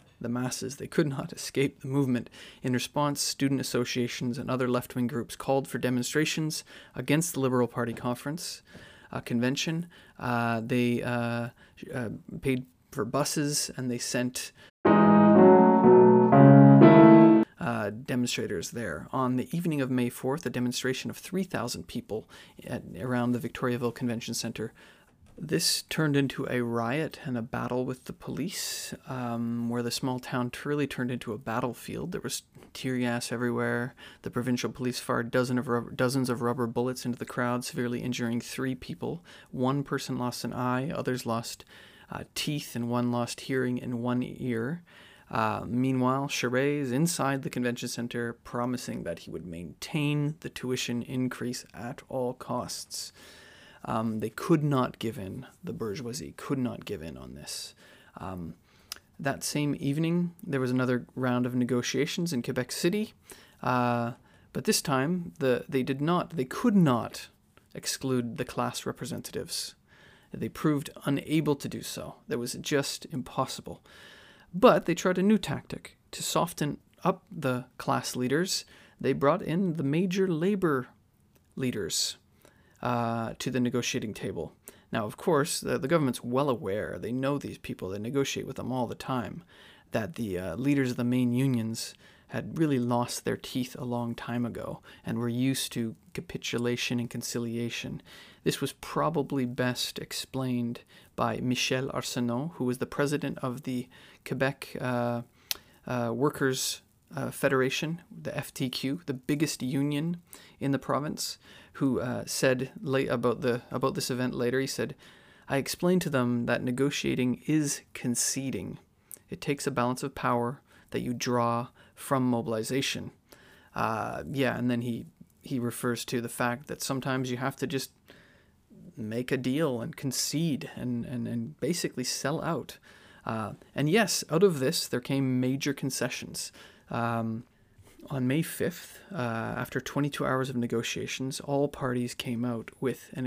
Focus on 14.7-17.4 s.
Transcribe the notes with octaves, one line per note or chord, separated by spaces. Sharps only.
A2 E3 G#3 D#4
F#3 A3 C#4 F#4
B2 F#3 A3
C#3 G#3 C#4
D#3 A3 E4